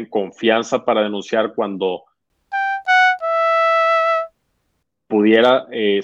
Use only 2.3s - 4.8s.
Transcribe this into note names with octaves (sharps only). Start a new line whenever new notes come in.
G5
F#5
E5